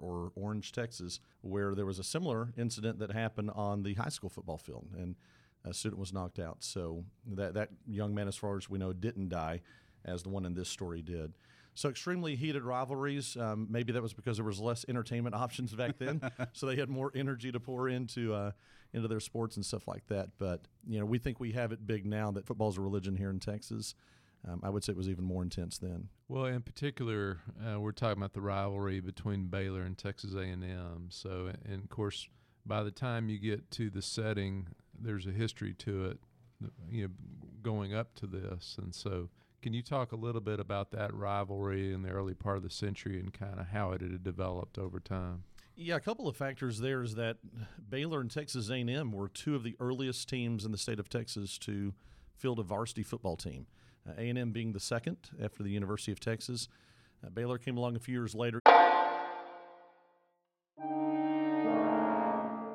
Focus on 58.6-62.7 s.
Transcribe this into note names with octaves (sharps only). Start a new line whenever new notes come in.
F3 D4
D3 D#4 G5
A#1 C#3 A3 A#3 D#5